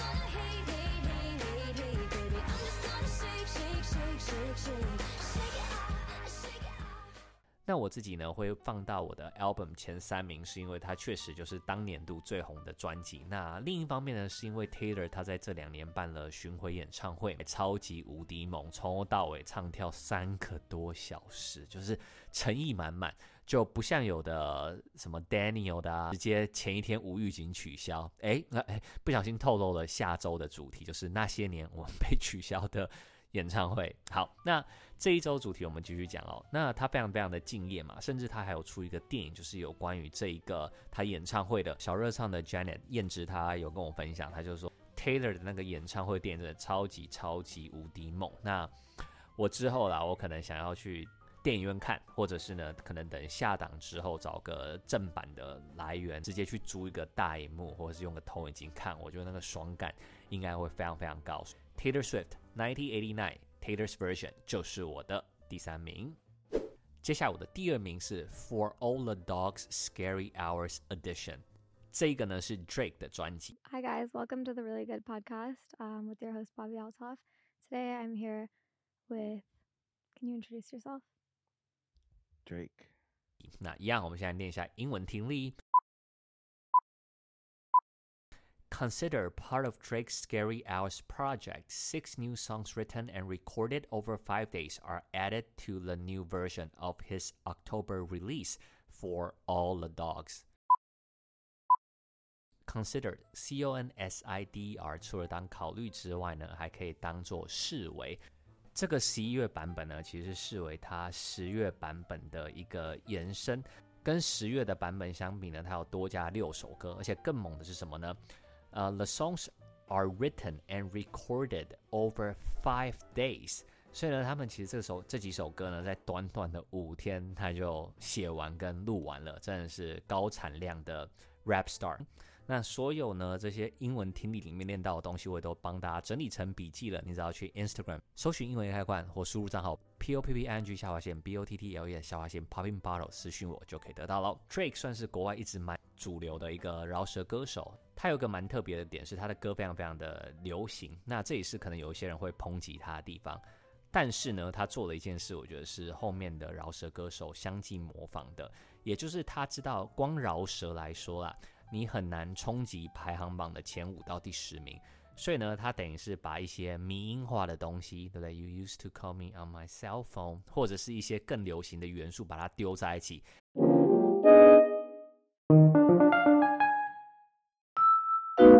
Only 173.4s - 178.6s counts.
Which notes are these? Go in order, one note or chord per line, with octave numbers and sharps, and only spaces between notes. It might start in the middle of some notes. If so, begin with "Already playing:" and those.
D3 E3 F3 A#3 C#4 G4
F#3 G#3 A#3 F4 G4
B3 D4 D#4 G#4 D#5
D#3
D4
F3
D4
F5
D4
G#5
G#5
E6
A3 B3 D#4 F#4 B4 F5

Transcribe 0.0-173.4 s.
那我自己呢，会放到我的 album 前三名，是因为它确实就是当年度最红的专辑。那另一方面呢，是因为 Taylor 他在这两年办了巡回演唱会，超级无敌猛，从头到尾唱跳三个多小时，就是 诚意满满，就不像有的什么 Daniel 的啊，直接前一天无预警取消。哎，那哎，不小心透露了下周的主题，就是那些年我们被取消的。演唱会好，那这一周主题我们继续讲哦。那他非常非常的敬业嘛，甚至他还有出一个电影，就是有关于这一个他演唱会的小热唱的 Janet 燕之，他有跟我分享，他就说 Taylor 的那个演唱会电影真的超级超级无敌猛。那我之后啦，我可能想要去电影院看，或者是呢，可能等下档之后找个正版的来源，直接去租一个大荧幕，或者是用个投影机看，我觉得那个爽感应该会非常非常高。Taylor Swift 1989 Taylor's Version 就是我的第三名。接下来我的第二名是 For All the Dogs Scary Hours Edition 这个呢是 Drake 的专辑。Hi guys, welcome to the Really Good Podcast um, with your host Bobby Altoff. Today I'm here with. Can you introduce yourself? Drake. 那一样，我们现在念一下英文听力。Consider part of Drake's Scary Hours project. Six new songs written and recorded over five days are added to the new version of his October release for All the Dogs. Consider C O N S I D R 除了当考虑之外呢，还可以当做视为。这个十一月版本呢，其实是视为它十月版本的一个延伸。跟十月的版本相比呢，它有多加六首歌，而且更猛的是什么呢？呃、uh，The songs are written and recorded over five days。所以呢，他们其实这首这几首歌呢，在短短的五天，他就写完跟录完了，真的是高产量的 rap star。那所有呢，这些英文听力里面练到的东西，我也都帮大家整理成笔记了。你只要去 Instagram 搜寻英文开罐，或输入账号 p o p p i n g 下划线 b o t t l e 下划线 popping bottle 私讯我就可以得到了。Drake 算是国外一直蛮主流的一个饶舌歌手，他有个蛮特别的点是他的歌非常非常的流行。那这也是可能有一些人会抨击他的地方。但是呢，他做了一件事，我觉得是后面的饶舌歌手相继模仿的，也就是他知道，光饶舌来说啦，你很难冲击排行榜的前五到第十名。所以呢，他等于是把一些迷音化的东西，对不对？You used to call me on my cell phone，或者是一些更流行的元素，把它丢在一起，